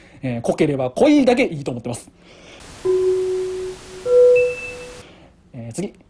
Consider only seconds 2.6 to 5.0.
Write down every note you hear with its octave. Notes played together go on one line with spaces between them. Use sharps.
F#4
B4
E7